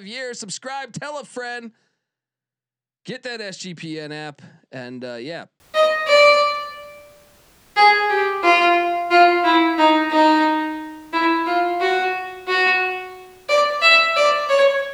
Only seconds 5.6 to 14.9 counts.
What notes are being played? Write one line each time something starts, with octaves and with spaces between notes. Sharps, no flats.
D#5
D5
G#4
G4
F4
F4
E4
D#4
D#4
E4
F4
F#4
F#4
D5
E5
D5
C#5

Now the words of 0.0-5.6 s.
years. Subscribe, tell a friend. Get that SGPN app, and uh, yeah,